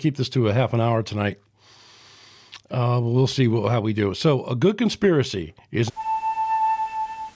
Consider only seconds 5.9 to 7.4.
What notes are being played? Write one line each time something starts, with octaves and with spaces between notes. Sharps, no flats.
A5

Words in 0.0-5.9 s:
keep this to a half an hour tonight. Uh, we'll see what, how we do. So, a good conspiracy is